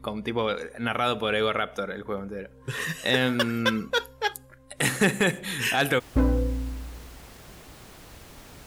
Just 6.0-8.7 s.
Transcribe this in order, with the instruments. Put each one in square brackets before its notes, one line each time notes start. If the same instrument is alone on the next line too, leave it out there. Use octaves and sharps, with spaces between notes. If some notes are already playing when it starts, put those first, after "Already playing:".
[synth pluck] A#1 C4 D4 B4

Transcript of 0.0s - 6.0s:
con tipo narrado por Ego Raptor el juego entero. Em, Alto